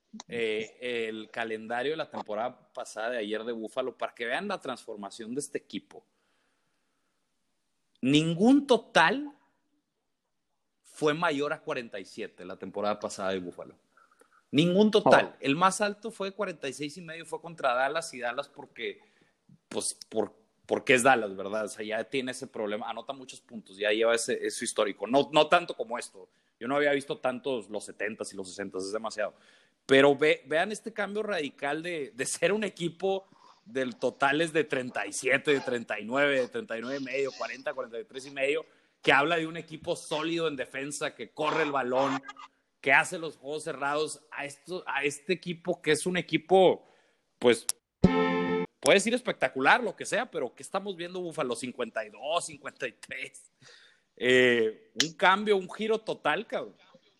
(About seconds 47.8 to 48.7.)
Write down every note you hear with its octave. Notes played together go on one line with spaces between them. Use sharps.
F3 F#3 A3 C4 A4